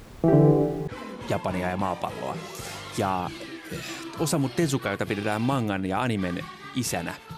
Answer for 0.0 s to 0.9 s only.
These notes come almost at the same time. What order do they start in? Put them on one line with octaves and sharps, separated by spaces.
E3 G4 D3